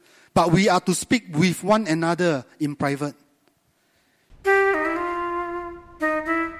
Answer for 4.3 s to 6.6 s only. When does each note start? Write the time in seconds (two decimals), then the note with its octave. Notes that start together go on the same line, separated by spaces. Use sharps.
4.45 G4
4.74 D#4
4.85 E4
4.96 F4
6.01 D#4
6.26 E4